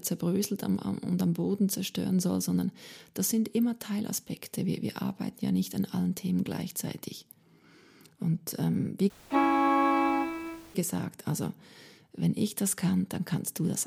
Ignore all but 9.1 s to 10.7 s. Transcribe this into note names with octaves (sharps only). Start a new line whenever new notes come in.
C#4 E4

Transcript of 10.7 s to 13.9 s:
gesagt, also wenn ich das kann, dann kannst du das